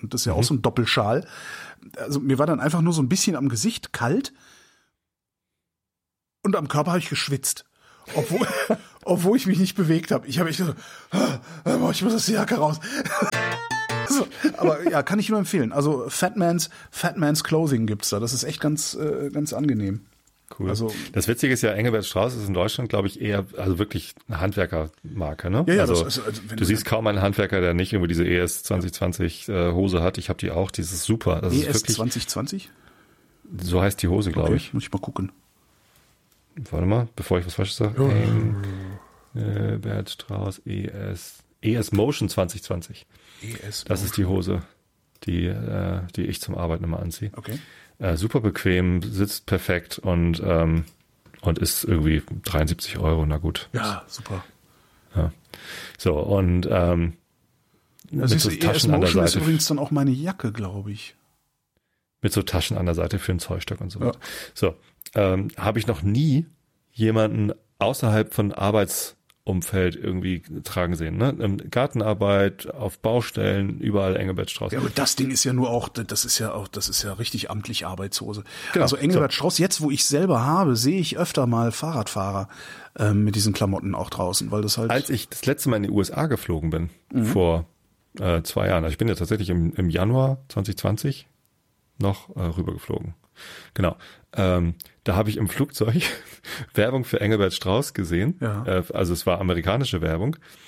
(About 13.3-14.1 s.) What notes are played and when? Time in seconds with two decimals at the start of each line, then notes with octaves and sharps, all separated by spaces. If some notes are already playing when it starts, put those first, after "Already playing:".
13.32 A#2 F3 A3 A4
13.52 A#4
13.71 A4
13.89 A#2 A4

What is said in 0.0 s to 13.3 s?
das ist ja auch so ein Doppelschal. Also mir war dann einfach nur so ein bisschen am Gesicht kalt und am Körper habe ich geschwitzt. Obwohl, obwohl ich mich nicht bewegt habe. Ich habe echt so, ich muss aus der Jacke raus.